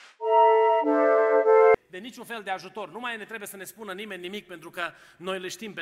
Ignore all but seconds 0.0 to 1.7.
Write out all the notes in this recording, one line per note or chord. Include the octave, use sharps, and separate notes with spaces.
A4 E5 A#5
D4 A4 C5 E5
A4 C5 F5